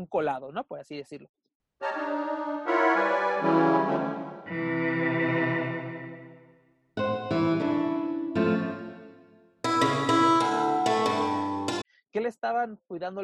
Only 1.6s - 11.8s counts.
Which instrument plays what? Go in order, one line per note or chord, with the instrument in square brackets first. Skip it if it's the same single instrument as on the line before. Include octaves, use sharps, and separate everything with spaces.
[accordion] G4 C#5 D#5 A5 A#5 F6
D4 D#4
E4 F4 A#4 C#5 E5 F#5
G3 B4 D5 G#5
C#3 E3 F#3 G3 C#4 E4
D3 D#3 F3 A3 C#4
[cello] C3 E3
[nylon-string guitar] C5 F#5
E3 G3
C#4 D4 E4
F3 A3 C#4 F4
[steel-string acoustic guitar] E4
C#3
E4
D2
A3
G2
F4